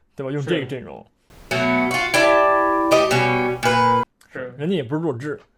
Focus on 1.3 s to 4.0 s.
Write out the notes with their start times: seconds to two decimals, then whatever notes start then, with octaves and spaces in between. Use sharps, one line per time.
1.51 B2 F#3 A3 B3
1.91 F4 F#4
2.14 E4 G4 D5 A5
2.91 A3 G4 D#5
3.11 B2 G3 C#4
3.63 A#2 B4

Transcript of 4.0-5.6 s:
是，人家也不是弱智，